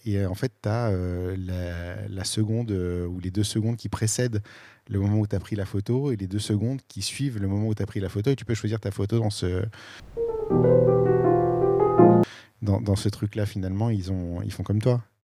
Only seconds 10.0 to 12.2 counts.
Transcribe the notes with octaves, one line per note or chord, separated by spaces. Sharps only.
A#4
A4
G#4
E2 B2 F#3 G4
B4
C5
G4
F#4
F4
G4
G#4
A#2 F3 G#3 F4